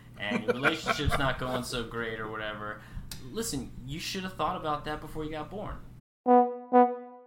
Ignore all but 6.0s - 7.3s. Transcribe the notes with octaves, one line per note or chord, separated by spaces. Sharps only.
B3
B3